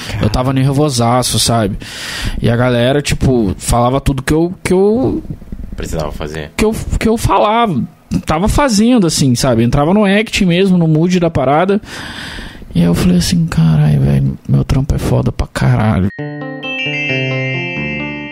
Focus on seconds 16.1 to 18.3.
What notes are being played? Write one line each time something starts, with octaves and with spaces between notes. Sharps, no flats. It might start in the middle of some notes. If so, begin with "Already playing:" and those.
Already playing: A#6
D3
C4
C4 E7 G7
D7 F7
D3
C7 E7
C3 A#6 D7
C4
F3
D2
D4